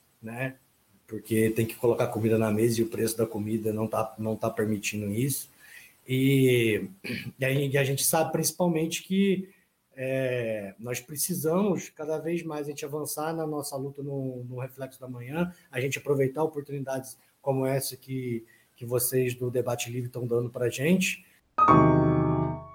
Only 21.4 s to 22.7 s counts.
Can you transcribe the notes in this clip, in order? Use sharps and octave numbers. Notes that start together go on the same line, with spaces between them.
D#6
E2 C3 D#3 F#3 C#6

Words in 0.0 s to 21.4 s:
né? Porque tem que colocar comida na mesa e o preço da comida não está não tá permitindo isso. E, e a gente sabe principalmente que é, nós precisamos cada vez mais a gente avançar na nossa luta no, no reflexo da manhã, a gente aproveitar oportunidades como essa que, que vocês do Debate Livre estão dando para a gente,